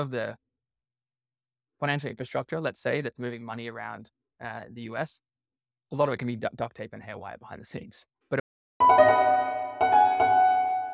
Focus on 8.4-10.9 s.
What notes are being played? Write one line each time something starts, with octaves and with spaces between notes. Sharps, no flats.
B5
F#5
D#5
F#5
F#5
G#5
F#5